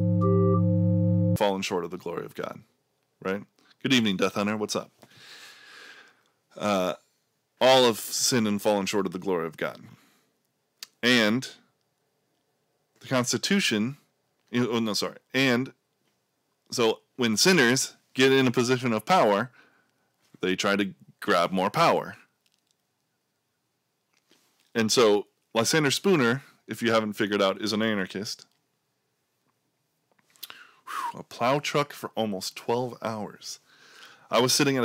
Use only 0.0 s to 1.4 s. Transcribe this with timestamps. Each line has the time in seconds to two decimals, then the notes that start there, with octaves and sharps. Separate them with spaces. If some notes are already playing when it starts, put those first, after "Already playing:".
Already playing: G#2 F3
0.22 G4